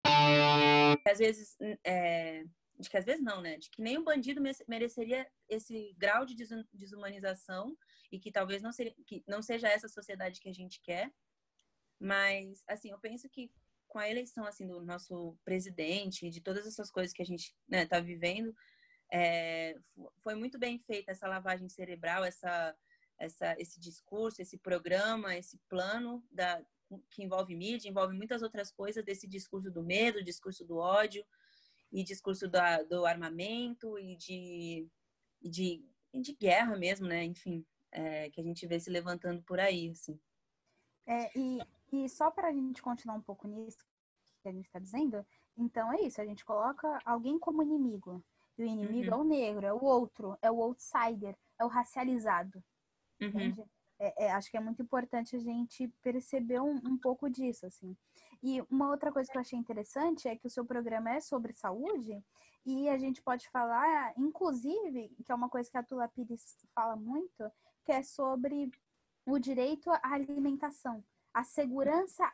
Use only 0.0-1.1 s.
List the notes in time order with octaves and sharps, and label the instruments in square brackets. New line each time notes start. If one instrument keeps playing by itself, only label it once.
[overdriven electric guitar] D4 A4